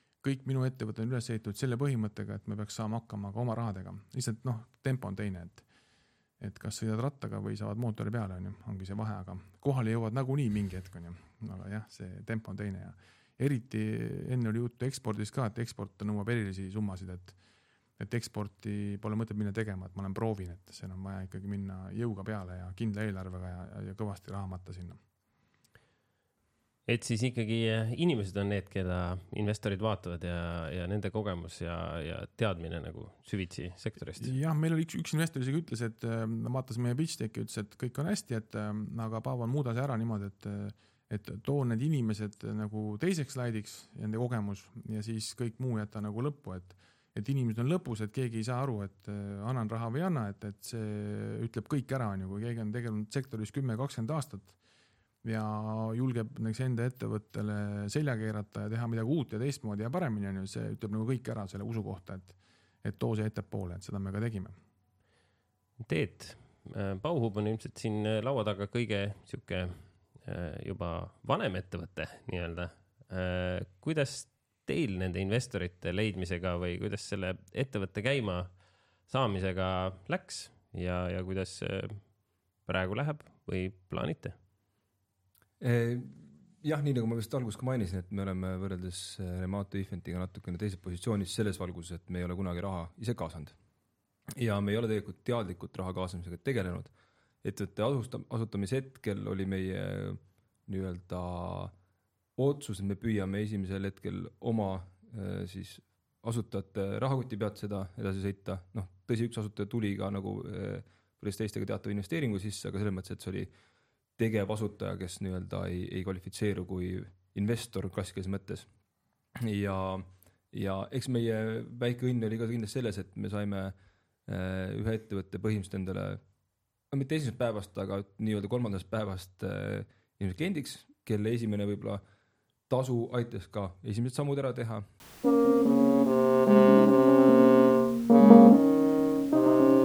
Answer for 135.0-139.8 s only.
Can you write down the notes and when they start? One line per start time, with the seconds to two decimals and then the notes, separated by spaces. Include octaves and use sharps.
135.24 A#3 C#4
135.45 C4
135.65 C#3 A#3
136.06 C3
136.47 C3 G#3
136.57 C4
136.67 C#4
136.77 D#4
136.88 C3 C#4
136.98 C4
137.08 C#4
137.18 C4
137.28 A#3
138.10 C#3 A#3
138.20 G#3
138.30 A#3
138.41 C4
138.51 D#3 C#4
139.33 C3 D#4
139.46 D#4
139.60 C#4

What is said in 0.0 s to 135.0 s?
kõik minu ettevõte on üles ehitatud selle põhimõttega, et me peaks saama hakkama ka oma rahadega, lihtsalt noh, tempo on teine, et et kas sõidad rattaga või saavad mootori peale, on ju, ongi see vahe, aga kohale jõuad nagunii mingi hetk, on ju. aga jah, see tempo on teine ja eriti enne oli juttu ekspordist ka, et eksport nõuab erilisi summasid, et et eksporti pole mõtet minna tegema, et ma olen proovinud, et seal on vaja ikkagi minna jõuga peale ja kindla eelarvega ja, ja kõvasti raha matta sinna et siis ikkagi eh, inimesed on need, keda investorid vaatavad ja, ja nende kogemus ja, ja teadmine nagu süvitsi sektorist. jah, meil oli üks, üks investor isegi ütles, et äh, vaatas meie pitch deck'i, ütles, et kõik on hästi, et äh, aga Paavo, muuda see ära niimoodi, et et too need inimesed nagu teiseks slaidiks, nende kogemus ja siis kõik muu jäta nagu lõppu, et et inimesed on lõpus, et keegi ei saa aru, et annan raha või ei anna, et, et see ütleb kõik ära, on ju, kui keegi on tegelenud sektoris kümme, kakskümmend aastat ja julgeb näiteks enda ettevõttele selja keerata ja teha midagi uut ja teistmoodi ja paremini, on ju, see ütleb nagu kõik ära selle usu kohta, et, et too see ettepoole, et seda me ka tegime. Teet, Bauhub on ilmselt siin laua taga kõige sihuke äh, juba vanem ettevõte nii-öelda. Äh, kuidas teil nende investorite leidmisega või kuidas selle ettevõtte käima saamisega läks ja, ja kuidas praegu läheb või plaanite? jah, nii nagu ma vist alguses ka mainisin, et me oleme võrreldes äh, Remato Ifentiga natukene teises positsioonis selles valguses, et me ei ole kunagi raha ise kaasanud. ja me ei ole tegelikult teadlikult raha kaasamisega tegelenud. ettevõtte asusta-, asutamise hetkel oli meie nii-öelda otsus, et me püüame esimesel hetkel oma äh, siis asutajate rahakoti pealt seda edasi sõita, noh, tõsi, üks asutaja tuli ka nagu äh, teistega teatava investeeringu sisse, aga selles mõttes, et see oli tegevasutaja, kes nii-öelda ei, ei kvalifitseeru kui investor klassikalises mõttes. ja, ja eks meie väike õnn oli ka kindlasti selles, et me saime äh, ühe ettevõtte põhimõtteliselt endale, no mitte esimesest päevast, aga nii-öelda kolmandast päevast äh, inimese kliendiks, kelle esimene võib-olla tasu aitas ka esimesed sammud ära teha,